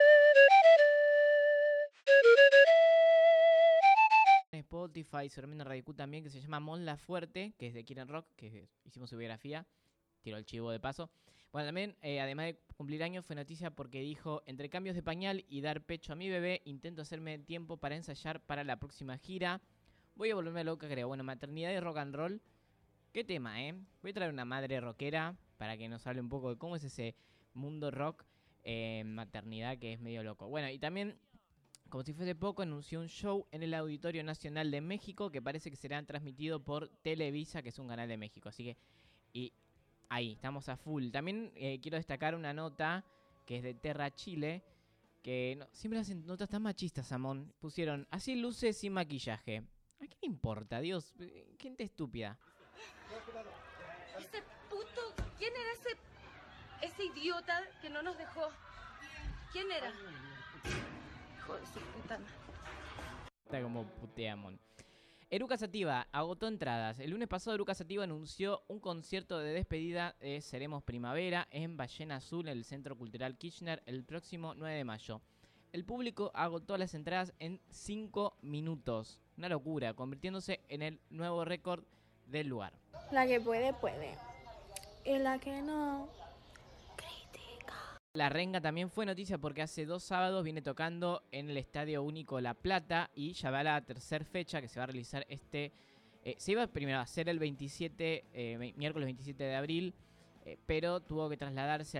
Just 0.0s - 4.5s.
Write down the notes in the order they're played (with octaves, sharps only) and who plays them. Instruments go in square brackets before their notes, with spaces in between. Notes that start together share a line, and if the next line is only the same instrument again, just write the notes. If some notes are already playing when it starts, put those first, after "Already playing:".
Already playing: [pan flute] D5
C#5
G5
E5
D5
C#5
A#4
C#5
C#5
E5
G5
A5
A5
G5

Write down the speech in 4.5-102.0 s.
en Spotify, seguramente en Radio también, que se llama Mon Laferte, que es de Quieren Rock, que hicimos su biografía. Tiro el chivo de paso. Bueno, también, eh, además de cumplir años, fue noticia porque dijo, entre cambios de pañal y dar pecho a mi bebé, intento hacerme tiempo para ensayar para la próxima gira. Voy a volverme loca, creo. Bueno, maternidad y rock and roll. Qué tema, ¿eh? Voy a traer una madre rockera para que nos hable un poco de cómo es ese mundo rock eh, maternidad que es medio loco. Bueno, y también, como si fuese poco, anunció un show en el Auditorio Nacional de México que parece que será transmitido por Televisa, que es un canal de México. Así que, y ahí, estamos a full. También eh, quiero destacar una nota que es de Terra Chile. Que siempre hacen notas tan machistas, Samón. Pusieron, así luce sin maquillaje. ¿A qué le importa, Dios? Eh, Gente estúpida. Ese puto. ¿Quién era ese. ese idiota que no nos dejó? ¿Quién era? Hijo de su puta. Está como puteamon. Eruca Sativa agotó entradas. El lunes pasado Eruca Sativa anunció un concierto de despedida de Seremos Primavera en Ballena Azul, en el Centro Cultural Kirchner, el próximo 9 de mayo. El público agotó las entradas en 5 minutos. Una locura, convirtiéndose en el nuevo récord del lugar. La que puede, puede. Y la que no. La Renga también fue noticia porque hace dos sábados viene tocando en el Estadio Único La Plata y ya va la tercera fecha que se va a realizar este Eh, se iba primero a hacer el 27, eh, mi- miércoles 27 de abril, eh, pero tuvo que trasladarse